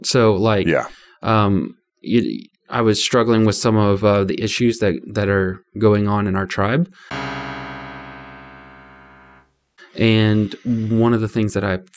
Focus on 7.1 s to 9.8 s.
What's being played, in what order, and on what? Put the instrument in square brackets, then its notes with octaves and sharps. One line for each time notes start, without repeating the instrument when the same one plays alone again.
[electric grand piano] C2 C#3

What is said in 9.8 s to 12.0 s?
and one of the things that I